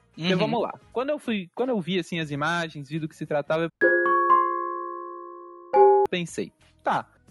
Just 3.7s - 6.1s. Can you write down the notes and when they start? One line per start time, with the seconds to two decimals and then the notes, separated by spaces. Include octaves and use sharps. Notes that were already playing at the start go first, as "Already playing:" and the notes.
3.81 F4 G#4 C5 G#6
4.06 C#6
4.30 C6
5.73 G4 C5 G#5